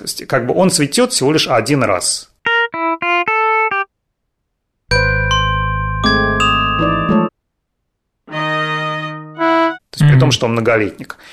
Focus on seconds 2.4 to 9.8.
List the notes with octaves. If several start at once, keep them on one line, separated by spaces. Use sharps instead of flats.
A#4
E4
F4
A4
G4
G#1 B4 C5 G6 D7
C6
G#3 A3 C4 D6 G#6
D#6 E7 F7
E3 D#4 D5
F3 G#3 A3 A4 C#5
D#3 D#5
E4 F#5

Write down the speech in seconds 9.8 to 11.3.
То есть, mm-hmm. при том, что он многолетник.